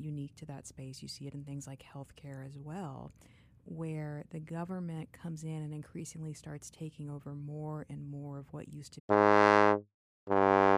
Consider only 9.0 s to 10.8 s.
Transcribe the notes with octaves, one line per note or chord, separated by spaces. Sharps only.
G#2
G2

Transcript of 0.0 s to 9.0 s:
unique to that space. You see it in things like healthcare as well, where the government comes in and increasingly starts taking over more and more of what used to